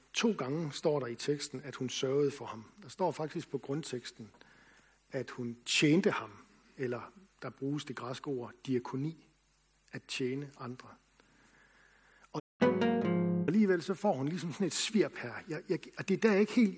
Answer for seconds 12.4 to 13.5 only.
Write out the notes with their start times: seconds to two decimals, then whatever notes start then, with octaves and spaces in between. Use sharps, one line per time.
12.62 G#2 F#3 B3
12.81 A#3
13.01 G#2 F3